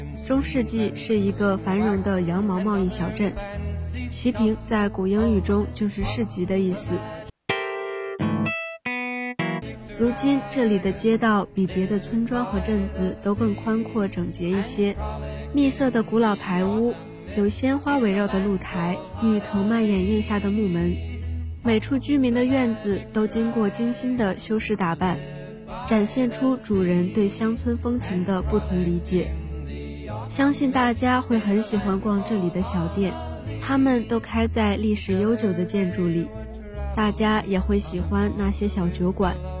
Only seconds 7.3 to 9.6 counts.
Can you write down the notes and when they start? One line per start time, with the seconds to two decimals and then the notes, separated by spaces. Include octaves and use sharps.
7.50 G4 A4 A#4 C5 E5 G5
8.20 D2 G#2 E3 A3
8.46 E5
8.86 B3
9.39 E3 F#3 A#3 E4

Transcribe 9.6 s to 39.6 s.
如今这里的街道比别的村庄和镇子都更宽阔整洁一些，密色的古老排屋，有鲜花围绕的露台与藤蔓掩映下的木门，每处居民的院子都经过精心的修饰打扮，展现出主人对乡村风情的不同理解。相信大家会很喜欢逛这里的小店，它们都开在历史悠久的建筑里，大家也会喜欢那些小酒馆。